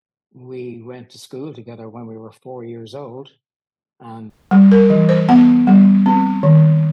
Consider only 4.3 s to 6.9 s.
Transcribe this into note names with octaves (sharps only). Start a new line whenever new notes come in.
G3
A#4
E3
C5
B3 F#5
G3
C4
D#3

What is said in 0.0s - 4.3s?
we went to school together when we were four years old. And